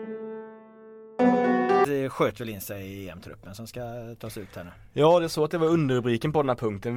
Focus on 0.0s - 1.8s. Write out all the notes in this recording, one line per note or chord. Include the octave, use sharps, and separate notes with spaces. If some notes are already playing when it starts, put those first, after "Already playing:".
Already playing: A3
B3
F#4
G4